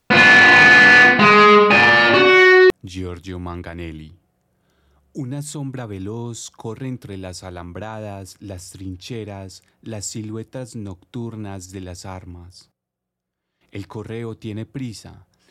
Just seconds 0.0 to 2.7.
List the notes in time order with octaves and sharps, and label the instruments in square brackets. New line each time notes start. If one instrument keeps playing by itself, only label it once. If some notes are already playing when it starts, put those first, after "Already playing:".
[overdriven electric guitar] B3 F4
G#3
D5 G#5
F#4